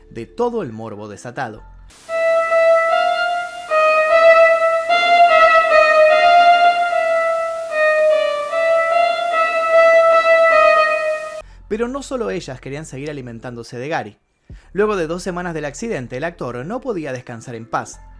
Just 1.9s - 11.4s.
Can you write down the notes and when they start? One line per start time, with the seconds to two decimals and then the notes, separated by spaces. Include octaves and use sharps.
2.09 E5
2.49 E5
2.90 F5
3.70 D#5
4.10 E5
4.90 F5
5.30 E5
5.70 D#5
6.10 F5
6.90 E5
7.70 D#5
8.11 D5
8.51 E5
8.91 F5
9.31 E5
9.71 E5
10.11 E5
10.51 D#5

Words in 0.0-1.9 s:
de todo el morbo desatado.